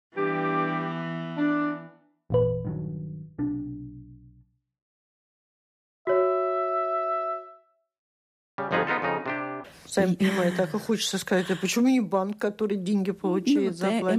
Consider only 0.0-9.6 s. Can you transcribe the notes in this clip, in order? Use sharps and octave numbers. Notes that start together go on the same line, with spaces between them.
G2 E3 B3 G4
D4
G#1 E2 A#2 B4
G2 D#3 F#3
B1 C3 D4
F#4 C#5 E5
C#3 G3
G1 F2 F3 D#4 G#4 B4
B3 D#4 F4 A4
F2 C#3 D#4
C3 D4 G4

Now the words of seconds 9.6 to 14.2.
Сами понимаете, так и хочется сказать, а почему не банк, который деньги получает, ну, заплатит?